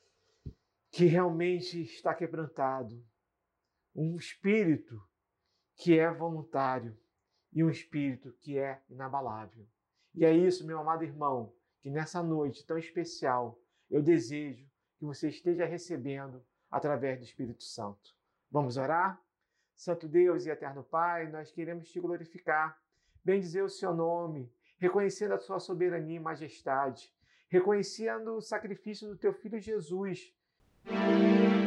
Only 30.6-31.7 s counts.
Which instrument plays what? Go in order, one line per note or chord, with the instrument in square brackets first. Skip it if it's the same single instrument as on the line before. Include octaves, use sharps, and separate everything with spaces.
[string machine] G3 A3 A#3 E4